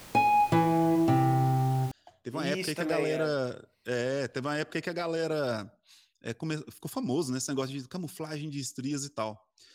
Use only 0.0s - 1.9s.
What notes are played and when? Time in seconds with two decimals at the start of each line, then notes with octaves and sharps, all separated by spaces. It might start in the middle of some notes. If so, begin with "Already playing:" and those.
0.15 G#5
0.52 E3
1.08 C3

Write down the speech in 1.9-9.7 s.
Teve uma isso época que a galera. É. é. teve uma época que a galera. É, come... Ficou famoso, né? Esse negócio de camuflagem de estrias e tal.